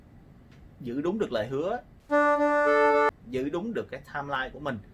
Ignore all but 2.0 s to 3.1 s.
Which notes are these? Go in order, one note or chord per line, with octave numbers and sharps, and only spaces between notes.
D4
D4
A4
D4